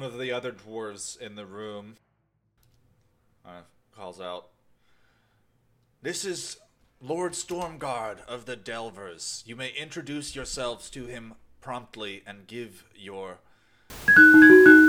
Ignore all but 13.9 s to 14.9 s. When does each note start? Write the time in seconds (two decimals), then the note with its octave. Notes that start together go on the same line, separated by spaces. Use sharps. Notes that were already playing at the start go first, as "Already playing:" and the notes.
14.08 G#6
14.16 D#4 F#6
14.34 D#4
14.42 G#6
14.50 F#4
14.66 D#4 F#6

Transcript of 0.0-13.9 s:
of the other dwarves in the room uh, calls out, "This is Lord Stormguard of the Delvers. You may introduce yourselves to him promptly and give your